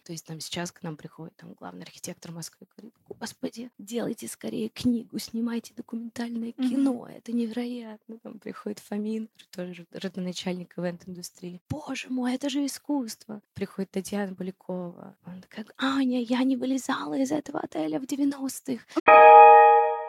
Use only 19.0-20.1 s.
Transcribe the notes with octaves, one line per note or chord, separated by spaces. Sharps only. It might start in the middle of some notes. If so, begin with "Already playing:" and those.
A#4 D#5 G#5